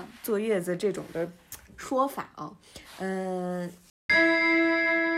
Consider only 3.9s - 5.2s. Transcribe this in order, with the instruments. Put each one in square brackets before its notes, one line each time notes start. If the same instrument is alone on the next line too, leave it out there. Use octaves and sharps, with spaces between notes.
[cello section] E4 [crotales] G#6 C7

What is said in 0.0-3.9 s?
坐月子这种的说法啊。嗯、